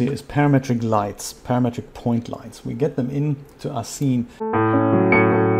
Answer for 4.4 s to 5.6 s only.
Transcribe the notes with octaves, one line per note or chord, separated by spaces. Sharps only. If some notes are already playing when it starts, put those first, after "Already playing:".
Already playing: A3
A2
C#4
F#3
A2 C#7
A2